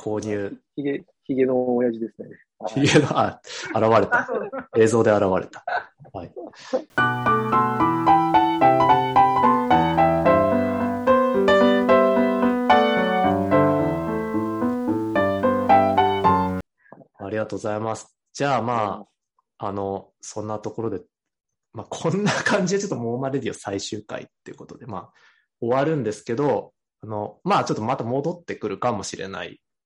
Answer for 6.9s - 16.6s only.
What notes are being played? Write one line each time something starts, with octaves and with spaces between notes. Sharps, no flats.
B2 D6 F#6
A3 D6 F#6
B2 C6 E6
E3 B5 D6
E3 G5 B5
E3 F#5 A5
C3 E5 G5
B5
C3 F#5 A5
C3 G5 B5
B5
B3 A5 C6
E2 F#5 A5
E2 E5 G5
G2 C5 E5
B3
B3
B3 C5
G3
D5
B3
G3 C5 E5
B3
B3
A3 D5 F#5
F#3
G2
D3 C5 E5
E2
A3
A2
B3
A2
G2 D5
B3 C5
G2 E5 G5
G3 F#5 A5
F#2 A5 C6